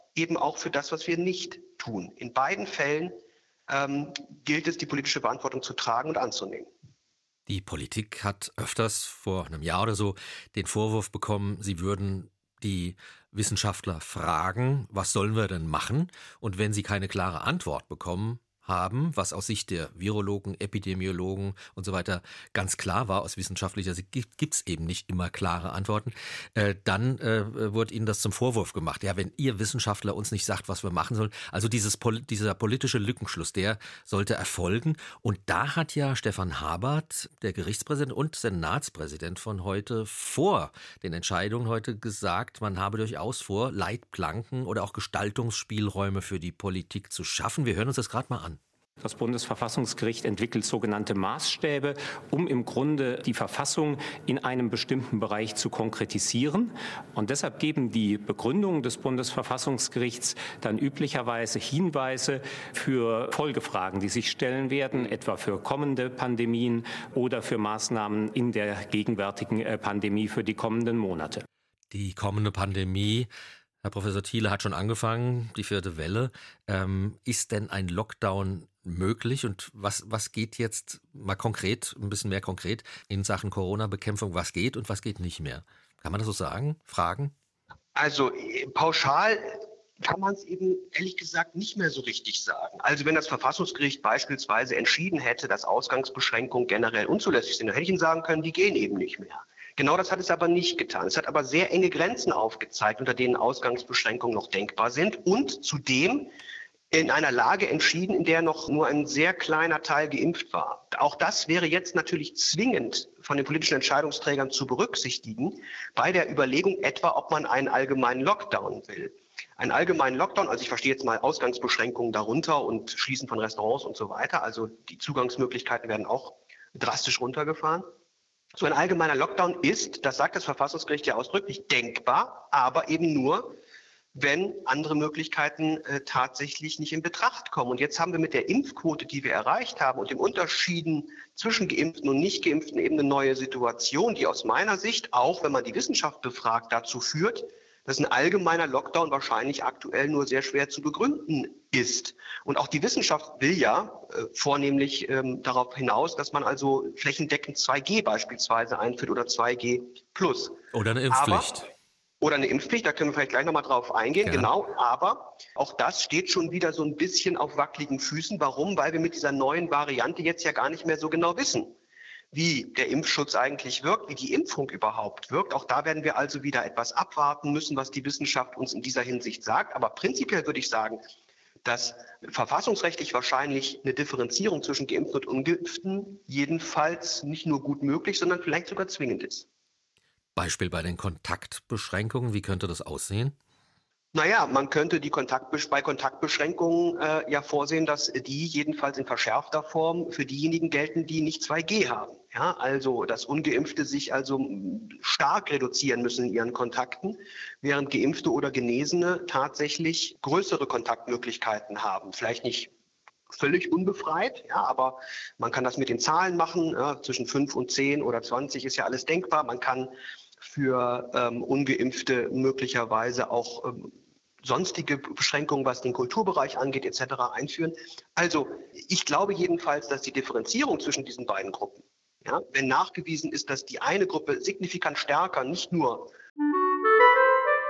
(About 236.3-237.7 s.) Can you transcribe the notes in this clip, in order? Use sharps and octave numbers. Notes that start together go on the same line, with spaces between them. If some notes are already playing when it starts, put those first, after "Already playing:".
D4
F#4
A4
B4
C5
D5